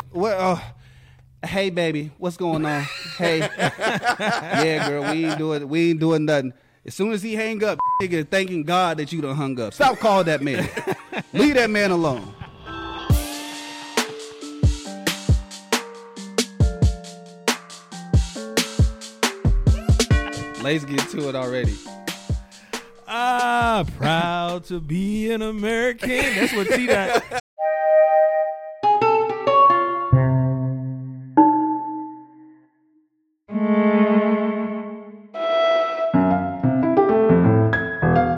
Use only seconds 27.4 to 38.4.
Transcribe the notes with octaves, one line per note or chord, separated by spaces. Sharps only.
D#5 G5
G#4
A4
G4
C#5
F4
C3
D#4
G#3 A3
E5
F#2
F5
C3
E4
G4
A3
F2
A2
G#6
E1
F5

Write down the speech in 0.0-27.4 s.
what? Uh, hey baby, what's going on? hey, yeah, girl, we ain't doing, we ain't doing nothing. As soon as he hang up, nigga, thanking God that you done hung up. Stop calling that man. Leave that man alone. Let's get to it already. Ah, proud to be an American. That's what T Dot.